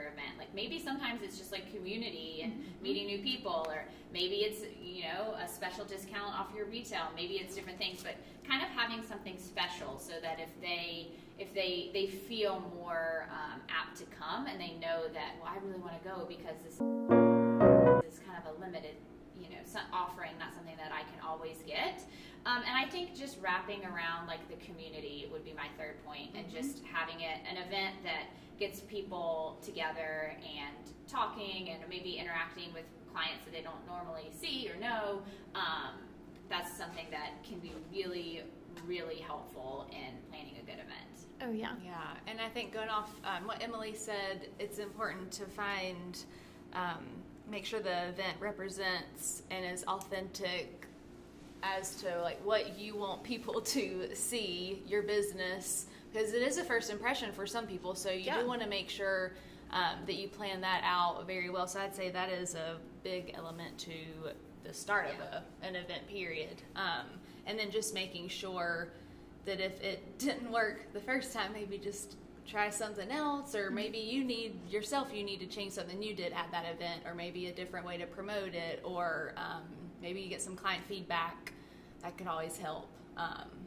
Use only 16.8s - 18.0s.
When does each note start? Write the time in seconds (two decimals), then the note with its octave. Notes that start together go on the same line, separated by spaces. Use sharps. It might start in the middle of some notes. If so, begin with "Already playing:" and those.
Already playing: A#3 C#4
17.09 A#2 A#3 C#4
17.60 C#2 B2 F#3 C#4 D#5
17.86 B4